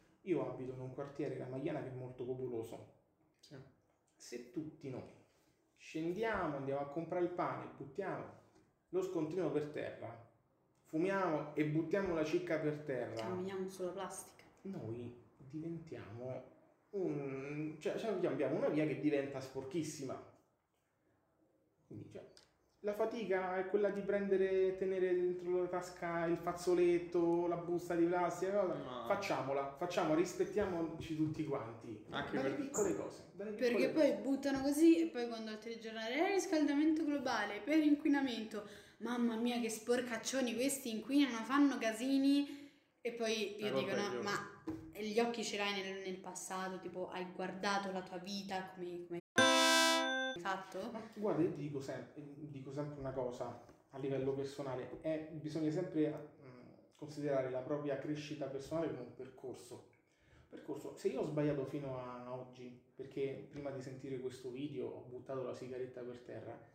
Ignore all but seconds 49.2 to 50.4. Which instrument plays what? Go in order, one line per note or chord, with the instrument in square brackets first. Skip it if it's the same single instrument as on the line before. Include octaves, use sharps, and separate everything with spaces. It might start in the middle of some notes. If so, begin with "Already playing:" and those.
[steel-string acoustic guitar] C4 [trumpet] E4 [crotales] G6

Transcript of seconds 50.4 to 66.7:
hai fatto? Ma guarda, io ti dico sempre, dico sempre una cosa a livello personale, è, bisogna sempre considerare la propria crescita personale come un percorso. Percorso, se io ho sbagliato fino a oggi, perché prima di sentire questo video ho buttato la sigaretta per terra,